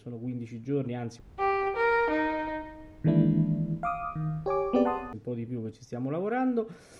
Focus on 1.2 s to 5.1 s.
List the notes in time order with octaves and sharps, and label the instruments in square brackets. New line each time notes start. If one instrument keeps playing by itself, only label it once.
[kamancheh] G4
A#4
D#4
[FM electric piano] D#3 E3 G#3 A#3 D4 E4
F5 D6 D#6
D#3
G4 C#5 G#5 D6
B3 C4 G4 G#4 D5
F#5 A5 C6 D#6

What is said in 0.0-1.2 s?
sono 15 giorni, anzi